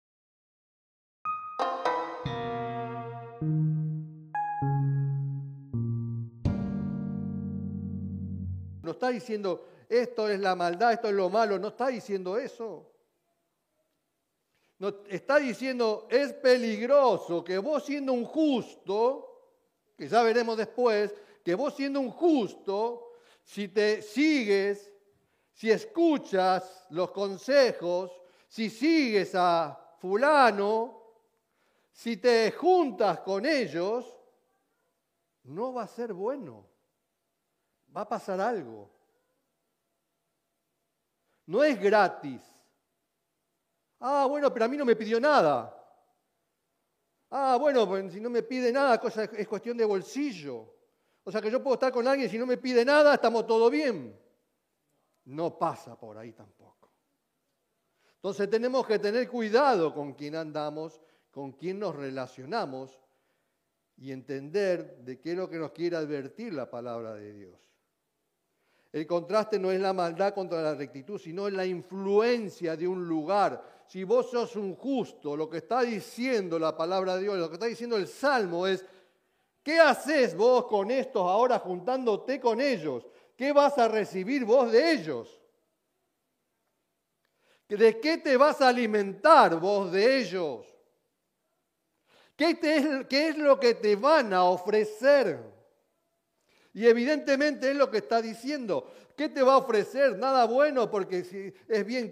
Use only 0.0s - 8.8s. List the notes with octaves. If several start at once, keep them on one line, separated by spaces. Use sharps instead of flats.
D#6
C4 F4
E3 D#4 B5
B2 A#3
D#3
G#5
C#3
A#2
F#2 D3 G3 A#3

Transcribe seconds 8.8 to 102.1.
No está diciendo esto es la maldad, esto es lo malo. No está diciendo eso está diciendo, es peligroso que vos siendo un justo, que ya veremos después, que vos siendo un justo, si te sigues, si escuchas los consejos, si sigues a fulano, si te juntas con ellos, no va a ser bueno. Va a pasar algo. No es gratis. Ah, bueno, pero a mí no me pidió nada. Ah, bueno, pues si no me pide nada, cosa, es cuestión de bolsillo. O sea que yo puedo estar con alguien, si no me pide nada, estamos todo bien. No pasa por ahí tampoco. Entonces tenemos que tener cuidado con quién andamos, con quién nos relacionamos y entender de qué es lo que nos quiere advertir la palabra de Dios. El contraste no es la maldad contra la rectitud, sino la influencia de un lugar. Si vos sos un justo, lo que está diciendo la palabra de Dios, lo que está diciendo el Salmo es, ¿Qué haces vos con estos ahora juntándote con ellos? ¿Qué vas a recibir vos de ellos? ¿De qué te vas a alimentar vos de ellos? ¿Qué, ¿Qué, es lo que te van a ofrecer? Y evidentemente es lo que está diciendo. ¿Qué te va a ofrecer? Nada bueno, porque es bien